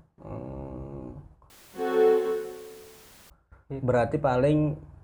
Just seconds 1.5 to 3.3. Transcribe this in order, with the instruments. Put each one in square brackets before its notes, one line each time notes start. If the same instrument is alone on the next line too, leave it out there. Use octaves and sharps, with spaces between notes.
[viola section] F#3 C4 F#4 A4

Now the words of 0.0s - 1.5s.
Hmm.